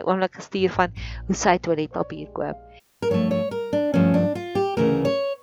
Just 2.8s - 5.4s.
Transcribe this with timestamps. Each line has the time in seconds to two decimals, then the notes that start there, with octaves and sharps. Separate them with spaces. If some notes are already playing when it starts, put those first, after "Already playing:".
3.02 A#4
3.10 G2 F3 A3 C#5
3.31 C#5
3.51 A#4
3.73 D4
3.94 G2 F3 A3 C#4
4.14 D4
4.35 F4
4.55 G4
4.77 D2 C#3 E3 A3 A#4
5.05 C#5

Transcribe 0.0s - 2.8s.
oomblik gestuur van hoe sy toiletpapier koop.